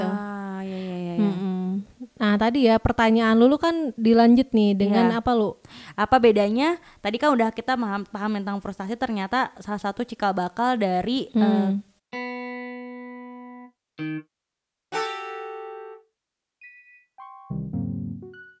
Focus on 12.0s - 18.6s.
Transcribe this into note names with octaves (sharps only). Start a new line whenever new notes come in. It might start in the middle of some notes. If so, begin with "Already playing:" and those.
B3
D#3
F#4 G4 A4
B6 D#7
G5 C6 C#6
C2 C3 D#3 E3 G3
E2 G#2 C#3 F#3 A#3 C4
F#4
F#6